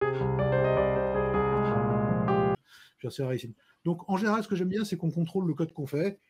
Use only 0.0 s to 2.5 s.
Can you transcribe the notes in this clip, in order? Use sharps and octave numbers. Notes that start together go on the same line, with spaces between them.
C3 G#4
C2
C2 D5
C5
C3
D#5
C2 D5
C3 C5
C2 G#4
C2 G#4
G#3
A#2
G#3
F3
F3 G4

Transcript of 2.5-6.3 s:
Donc en général, ce que j'aime bien, c'est qu'on contrôle le code qu'on fait.